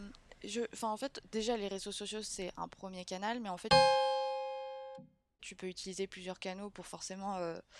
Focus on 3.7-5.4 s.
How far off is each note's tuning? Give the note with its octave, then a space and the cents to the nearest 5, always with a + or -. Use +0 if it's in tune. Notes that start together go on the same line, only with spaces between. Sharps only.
C5 +15 G#5 +0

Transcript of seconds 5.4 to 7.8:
tu peux utiliser plusieurs canaux pour forcément